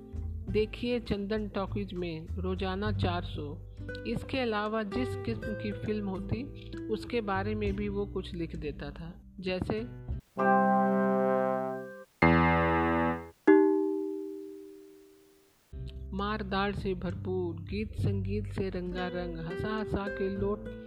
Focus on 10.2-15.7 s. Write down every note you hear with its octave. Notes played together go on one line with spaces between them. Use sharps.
C3 G3 G4 C5
E2 C7
D#4 G4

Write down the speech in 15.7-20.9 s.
मारदार से भरपूर गीत संगीत से रंगारंग हंसा हंसा के लोट